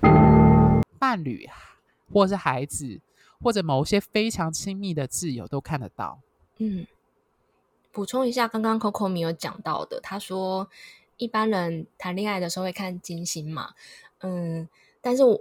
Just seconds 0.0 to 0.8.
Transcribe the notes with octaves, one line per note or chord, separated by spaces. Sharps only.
D#1 D#2 A3 G5 D#6 C7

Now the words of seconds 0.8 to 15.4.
伴侣，或者是孩子，或者某些非常亲密的挚友都看得到。嗯，补充一下，刚刚 Coco 米有讲到的，他说 一般人谈恋爱的时候会看金星嘛，嗯。但是